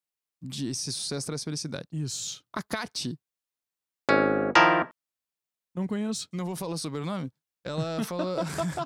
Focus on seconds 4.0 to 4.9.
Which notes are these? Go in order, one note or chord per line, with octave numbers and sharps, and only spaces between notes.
G#1 C#4
D#3 F3 E4 A#4 A5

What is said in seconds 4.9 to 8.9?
Não conheço. não vou falar sobre o nome, ela falou.